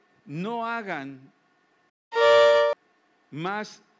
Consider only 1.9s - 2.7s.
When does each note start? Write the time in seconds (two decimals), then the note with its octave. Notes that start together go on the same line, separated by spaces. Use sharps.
2.14 A#4 D5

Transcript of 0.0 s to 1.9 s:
no hagan